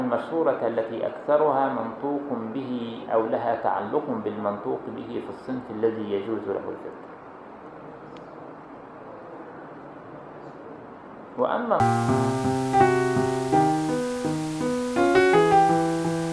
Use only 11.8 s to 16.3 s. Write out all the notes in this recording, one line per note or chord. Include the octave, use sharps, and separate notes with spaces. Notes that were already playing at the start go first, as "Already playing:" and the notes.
Already playing: A#2 G4
C3
C3
G4
C3 F#4
C3
D#3 G4
B3
D#3
B3
C#4 F4
F#4
E3 G#4
G4
E3
E3